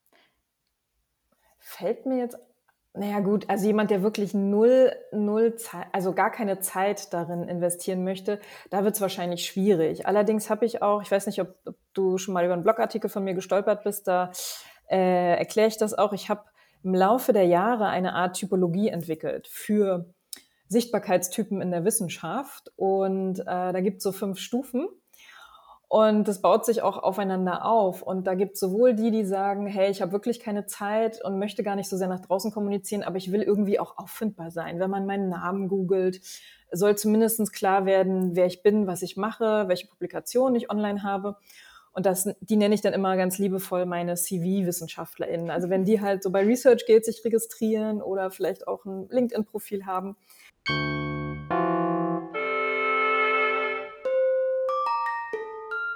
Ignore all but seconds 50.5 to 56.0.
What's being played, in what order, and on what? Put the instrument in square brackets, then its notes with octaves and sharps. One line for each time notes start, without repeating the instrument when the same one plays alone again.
[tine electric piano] D2 C#6 G6 C#7
E3 F3 F4 F#4
[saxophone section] C3 G3 A4
[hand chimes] C5
D6
A#5
A#6
A4
F6